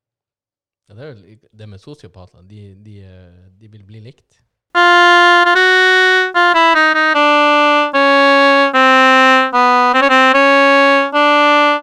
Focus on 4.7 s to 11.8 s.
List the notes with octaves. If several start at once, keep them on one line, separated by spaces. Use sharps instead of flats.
F4
F4
F#4
F4
E4
D#4
D#4
D4
C#4
C4
B3
C4
C#4
C4
C#4
D4